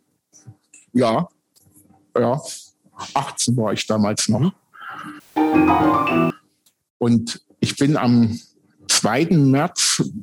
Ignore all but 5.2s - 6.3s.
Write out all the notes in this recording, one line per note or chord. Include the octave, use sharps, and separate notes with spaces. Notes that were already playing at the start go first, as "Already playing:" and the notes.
D#4 A#4 G5 A5
F2 D#3 D#7
F5 F#5 G#5 A#5 B5 D#6
D#3 C#4 D4 C6
D6
E3 B3 E4 F#4 E7